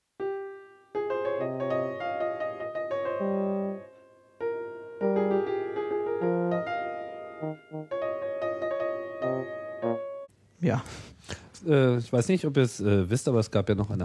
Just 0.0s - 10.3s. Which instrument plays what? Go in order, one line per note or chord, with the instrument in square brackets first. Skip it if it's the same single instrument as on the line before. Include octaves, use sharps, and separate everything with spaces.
[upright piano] G4
G#4
C5
C#5
[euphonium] C3 [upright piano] D#5
[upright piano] C#5
D#5
F5
D#5
D#5
D#5
D#5
C#5
C5
[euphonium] G3
[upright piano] A#4
[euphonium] G3 [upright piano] A#4
[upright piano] G#4
G4
G4
G#4
G#4
A#4
[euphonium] F3 [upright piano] A#4
[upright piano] D#5
F5
[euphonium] D#3
D#3
[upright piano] C#5
D#5
C#5
D#5
D#5
C#5
D#5
[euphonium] C3 [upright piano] D#5
[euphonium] A#2 [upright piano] C#5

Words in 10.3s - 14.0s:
ja. Äh, ich weiß nicht, ob ihr es äh, wisst, aber es gab ja noch eine